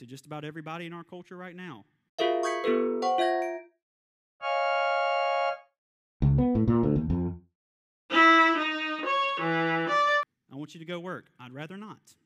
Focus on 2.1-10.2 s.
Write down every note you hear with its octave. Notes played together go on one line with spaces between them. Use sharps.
F4 F#4 G#4 A#4 E5 F5
C#6 D#6 G6 G#6 B6 C#7
B3 F4 G4 A4 B4
C5 F#5 C#6
F4 E5 G6 G#6 A#6
D7
C#5 D#5 F5 G#5 C#6 F6
C#2
B3
A2
A#2
D2
D#2
F2
E4
D#4
C#5
E3
D5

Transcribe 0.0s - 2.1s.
to just about everybody in our culture right now.